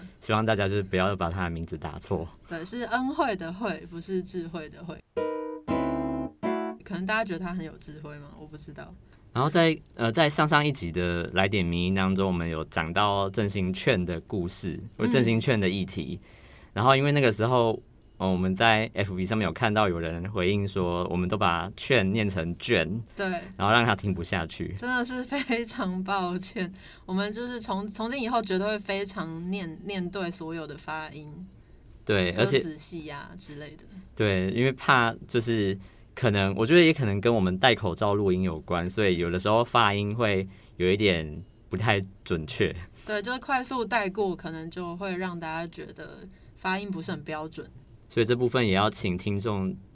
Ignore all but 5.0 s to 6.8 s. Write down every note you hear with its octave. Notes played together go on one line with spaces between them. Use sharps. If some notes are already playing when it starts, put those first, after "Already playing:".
D#4 A#4 B4
D2 C4 C#4 D#4 E4 B4
A3 E4 F#4 D5 F5 F#5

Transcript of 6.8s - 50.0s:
可能大家觉得他很有智慧吗？我不知道。然后在呃，在上上一集的来点名音当中，我们有讲到振兴券的故事，或振兴券的议题。然后因为那个时候。哦，我们在 FB 上面有看到有人回应说，我们都把“券”念成“卷”，对，然后让他听不下去。真的是非常抱歉，我们就是从从今以后绝对会非常念念对所有的发音，对，而且仔细呀之类的。对，因为怕就是可能，我觉得也可能跟我们戴口罩录音有关，所以有的时候发音会有一点不太准确。对，就是快速带过，可能就会让大家觉得发音不是很标准。所以这部分也要请听众，